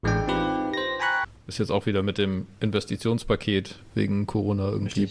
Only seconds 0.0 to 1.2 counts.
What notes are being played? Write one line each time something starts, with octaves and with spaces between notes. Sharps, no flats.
A1 E3 G#3 D4 D5 G5
C4 D#4 F4 G4 B4
C5 A#6
G5 G#5 A#5 B5 C#6 F#6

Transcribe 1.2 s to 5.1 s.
Ist jetzt auch wieder mit dem Investitionspaket wegen Corona irgendwie Richtig.